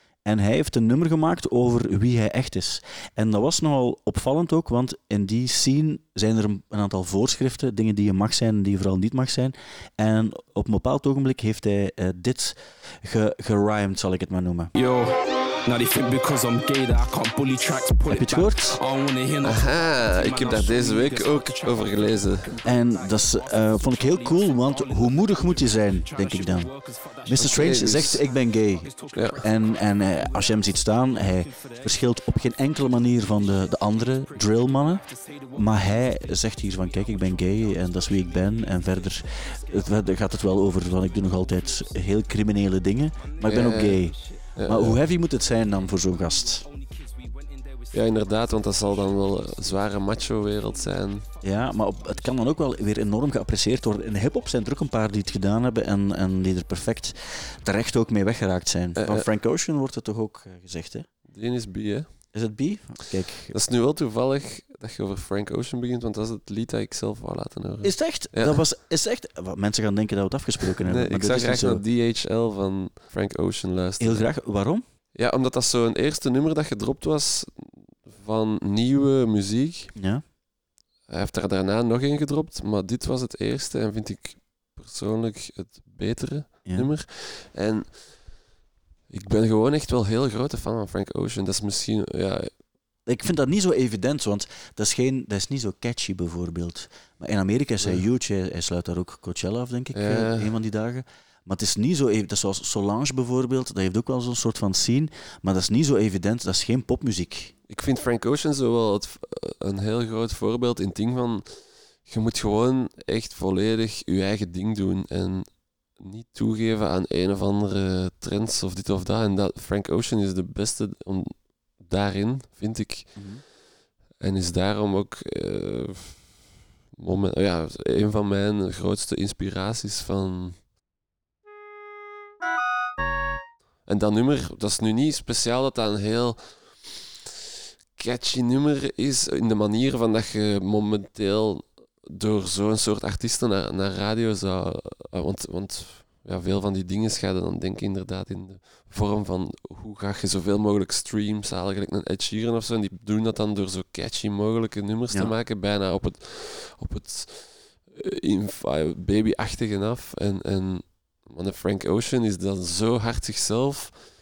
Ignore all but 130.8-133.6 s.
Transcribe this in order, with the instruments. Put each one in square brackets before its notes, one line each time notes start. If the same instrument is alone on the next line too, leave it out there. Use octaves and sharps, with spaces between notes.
[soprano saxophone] G#4
[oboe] E4 [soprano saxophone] F#5
[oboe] D#6
[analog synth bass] F1 [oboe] C#5 [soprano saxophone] A#5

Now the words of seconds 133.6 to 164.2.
En dat nummer, dat is nu niet speciaal dat dat een heel catchy nummer is in de manier van dat je momenteel door zo'n soort artiesten naar, naar radio zou. Want, want ja, veel van die dingen ga je dan denken inderdaad in de vorm van hoe ga je zoveel mogelijk streams halen, gelijk een Ed Sheeran of zo. En die doen dat dan door zo catchy mogelijke nummers Ja. te maken, bijna op het, op het eh, eh, babyachtige af. En, en de Frank Ocean is dan zo hard zichzelf